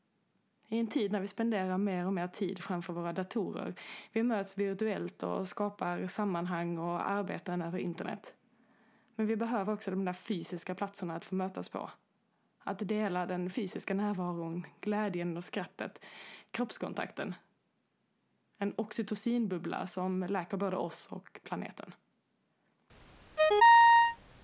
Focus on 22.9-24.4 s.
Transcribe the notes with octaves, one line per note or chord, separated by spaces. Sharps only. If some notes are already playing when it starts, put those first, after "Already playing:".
D#5
G#4
A#5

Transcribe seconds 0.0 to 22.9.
I en tid när vi spenderar mer och mer tid framför våra datorer. Vi möts virtuellt och skapar sammanhang och arbeten över internet. Men vi behöver också de där fysiska platserna att få mötas på. Att dela den fysiska närvaron, glädjen och skrattet, kroppskontakten. En oxytocinbubbla som läker både oss och planeten.